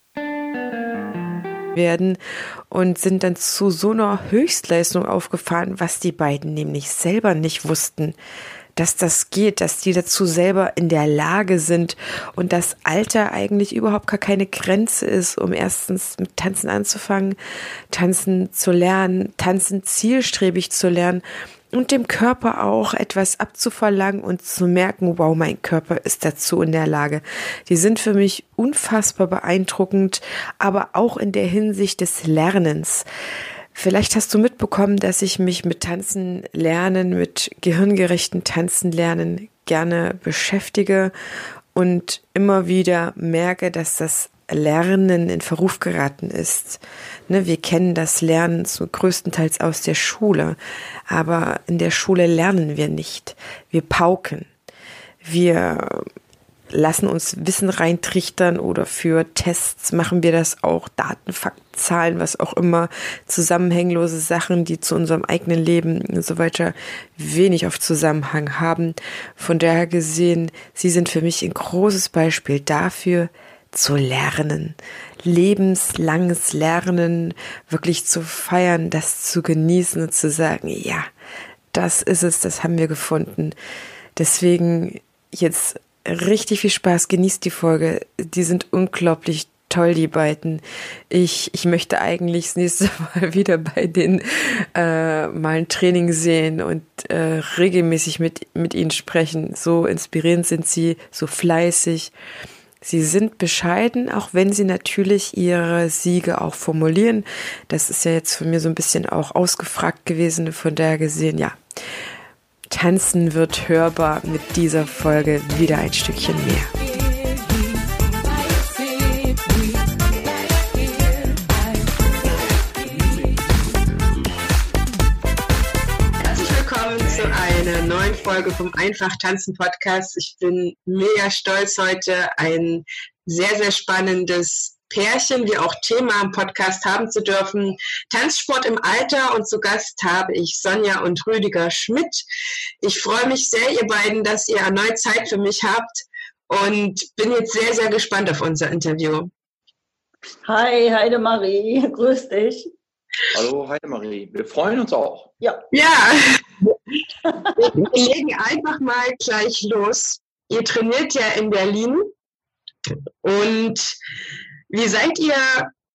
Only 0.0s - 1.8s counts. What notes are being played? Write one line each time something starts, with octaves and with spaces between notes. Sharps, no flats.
D4
B3
A#3
G#2
F3
G4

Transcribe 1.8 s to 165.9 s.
werden, und sind dann zu so einer Höchstleistung aufgefahren, was die beiden nämlich selber nicht wussten dass das geht, dass die dazu selber in der Lage sind und das Alter eigentlich überhaupt gar keine Grenze ist, um erstens mit Tanzen anzufangen, Tanzen zu lernen, Tanzen zielstrebig zu lernen und dem Körper auch etwas abzuverlangen und zu merken, wow, mein Körper ist dazu in der Lage. Die sind für mich unfassbar beeindruckend, aber auch in der Hinsicht des Lernens. Vielleicht hast du mitbekommen, dass ich mich mit Tanzen lernen, mit gehirngerechten Tanzen lernen gerne beschäftige und immer wieder merke, dass das Lernen in Verruf geraten ist. Ne, wir kennen das Lernen so größtenteils aus der Schule, aber in der Schule lernen wir nicht. Wir pauken. Wir lassen uns Wissen reintrichtern oder für Tests machen wir das auch, Daten, Fakten, Zahlen, was auch immer, zusammenhänglose Sachen, die zu unserem eigenen Leben und so weiter wenig auf Zusammenhang haben. Von daher gesehen, sie sind für mich ein großes Beispiel dafür, zu lernen, lebenslanges Lernen wirklich zu feiern, das zu genießen und zu sagen, ja, das ist es, das haben wir gefunden. Deswegen jetzt richtig viel Spaß, genießt die Folge. Die sind unglaublich toll, die beiden. Ich, ich möchte eigentlich das nächste Mal wieder bei denen äh, mal ein Training sehen und äh, regelmäßig mit, mit ihnen sprechen. So inspirierend sind sie, so fleißig. Sie sind bescheiden, auch wenn sie natürlich ihre Siege auch formulieren. Das ist ja jetzt von mir so ein bisschen auch ausgefragt gewesen, von daher gesehen, ja. Tanzen wird hörbar mit dieser Folge wieder ein Stückchen mehr. neuen Folge vom Einfach Tanzen Podcast. Ich bin mega stolz heute ein sehr, sehr spannendes Pärchen wie auch Thema im Podcast haben zu dürfen. Tanzsport im Alter und zu Gast habe ich Sonja und Rüdiger Schmidt. Ich freue mich sehr, ihr beiden, dass ihr erneut Zeit für mich habt und bin jetzt sehr, sehr gespannt auf unser Interview. Hi, Heidemarie, grüß dich. Hallo Heidemarie, wir freuen uns auch. Ja. Ja. Wir legen einfach mal gleich los. Ihr trainiert ja in Berlin. Und wie seid ihr